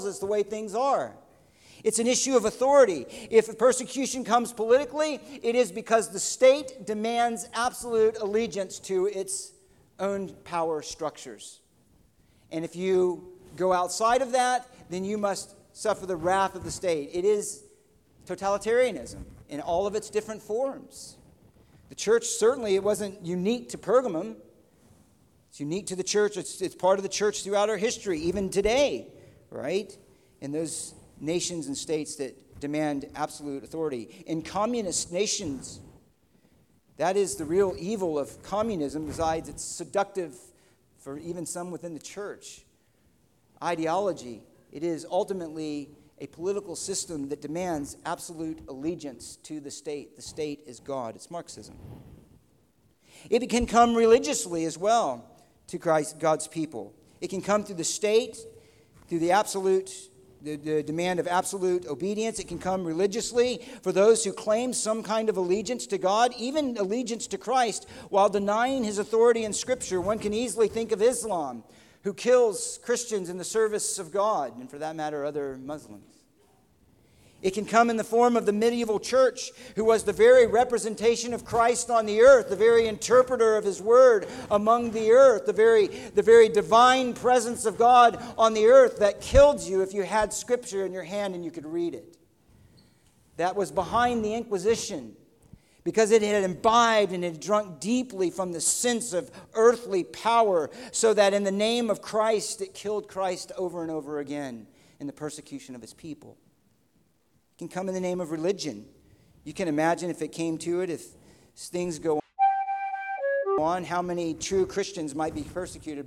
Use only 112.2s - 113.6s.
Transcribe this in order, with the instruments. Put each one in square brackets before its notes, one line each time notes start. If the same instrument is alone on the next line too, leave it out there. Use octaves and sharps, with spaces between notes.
[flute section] G5
G5
G5
C#5
G4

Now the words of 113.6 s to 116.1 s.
on, how many true Christians might be persecuted